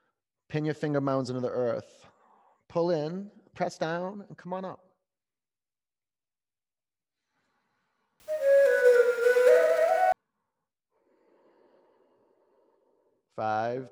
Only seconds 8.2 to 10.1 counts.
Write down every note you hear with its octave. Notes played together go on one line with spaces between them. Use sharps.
D#5
C#5
B4
B4
A#4
B4
D#5
E5
D#5
E5
D#5
E5
F#5